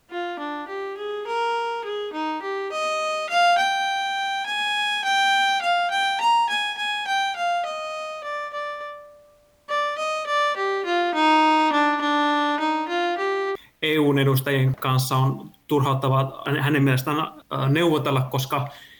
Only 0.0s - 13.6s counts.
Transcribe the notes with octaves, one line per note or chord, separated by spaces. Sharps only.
F4
D4
G4
G#4
A#4
G#4
D#4
G4
D#5
F5
G5
G#5
G5
F5
G5
A#5
G#5
G#5
G5
F5
D#5
D5
D5
D5
D#5
D5
G4
F4
D#4
D4
D4
D#4
F4
G4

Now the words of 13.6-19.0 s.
EUn edustajien kanssa on turhauttavaa hänen mielestään äh, neuvotella, koska